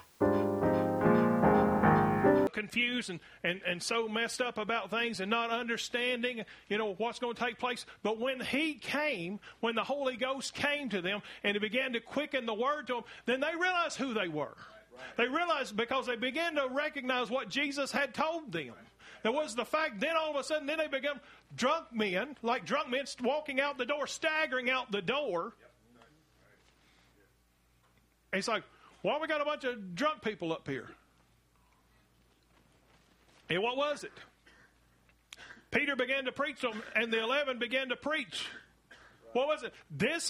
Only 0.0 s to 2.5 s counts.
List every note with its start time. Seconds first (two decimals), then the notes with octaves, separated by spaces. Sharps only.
0.20 G#2 G3 D4 F4 C5
0.61 G#2 F3 C4 D#4 G4
1.01 A#2 F3 G#3
1.43 F1 D#2 D#3 G#3 C4
1.83 A#1 G#2 D#3
2.23 C3 G3 D4